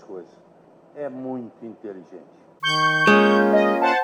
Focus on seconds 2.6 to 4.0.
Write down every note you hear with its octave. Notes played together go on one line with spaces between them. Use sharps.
D#3 C#6 G6
G#3 A#3 C#4 F4
D#5
C5 F#5 A5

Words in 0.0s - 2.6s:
coisas. É muito inteligente.